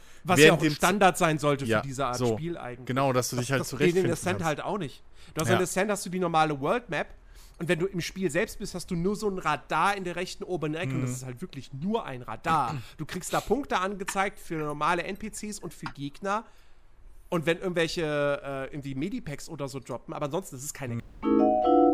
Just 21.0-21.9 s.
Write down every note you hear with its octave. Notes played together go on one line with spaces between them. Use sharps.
A3 C#4 D#4 E4 G#4 A#4
D#5 F#5
D4 E4 F4 B4 F5 F#5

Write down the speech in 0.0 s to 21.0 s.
was Während ja auch Standard sein sollte ja, für diese Art so, Spiel eigentlich. Genau, dass du dich halt zurechtfindest. Das geht in Ascent halt auch nicht. Du hast ja. in Ascent hast du die normale World Map und wenn du im Spiel selbst bist, hast du nur so ein Radar in der rechten oberen Ecke. Mhm. Und das mhm. ist halt wirklich nur ein Radar. Du kriegst da Punkte angezeigt für normale NPCs und für Gegner. Und wenn irgendwelche äh, irgendwie Medipacks oder so droppen, aber ansonsten ist es keine mhm.